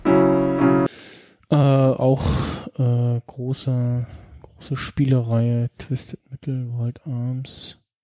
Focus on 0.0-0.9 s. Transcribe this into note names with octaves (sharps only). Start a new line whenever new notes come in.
C#3 F#3 C#4 E4
C#3 F#3 C#4 E4